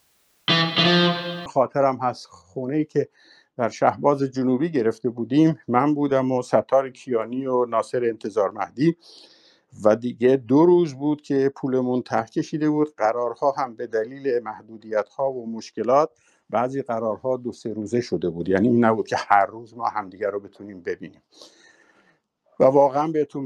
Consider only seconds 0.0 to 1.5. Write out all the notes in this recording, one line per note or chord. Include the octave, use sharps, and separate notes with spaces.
E3
E3
F3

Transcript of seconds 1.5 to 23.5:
خاطرم هست خونه که در شهباز جنوبی گرفته بودیم. من بودم و ستار کیانی و ناصر انتظار مهدی. و دیگه دو روز بود که پولمون ته کشیده بود. قرارها هم به دلیل محدودیت ها و مشکلات بعضی قرارها دو سه روزه شده بود. یعنی این نبود که هر روز ما همدیگر رو بتونیم ببینیم. و واقعا بهتون